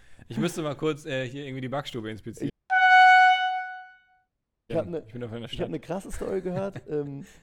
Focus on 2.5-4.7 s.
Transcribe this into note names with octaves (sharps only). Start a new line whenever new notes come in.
F#5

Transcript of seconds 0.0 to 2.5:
ich müsste mal kurz äh, hier irgendwie die Backstube inspizieren.